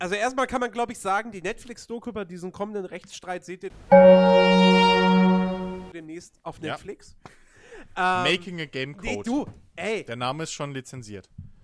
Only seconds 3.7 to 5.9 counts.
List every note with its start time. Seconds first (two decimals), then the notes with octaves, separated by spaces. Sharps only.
3.92 F#3 A#4 C#5 G#5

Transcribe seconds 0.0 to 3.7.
Also erstmal kann man, glaube ich, sagen, die Netflix-Doku über diesen kommenden Rechtsstreit seht ihr